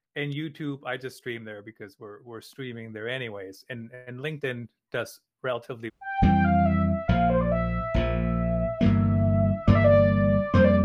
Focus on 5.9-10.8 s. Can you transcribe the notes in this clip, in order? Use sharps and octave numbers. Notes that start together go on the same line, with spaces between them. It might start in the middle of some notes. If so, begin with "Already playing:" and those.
G5
F2 E3 G3 C4 G5
F5
E5
E5
A#1 A#2 F3 F5
C5
D5
E5
A#1 A#2 F3
G1 G2 E3 A#3
G1 G2 E3 A#3 D5
E5
D5
F2 C3 G3 A#3 C5
D5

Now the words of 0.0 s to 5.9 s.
and YouTube. I just stream there because we're we're streaming there anyways, and and LinkedIn does relatively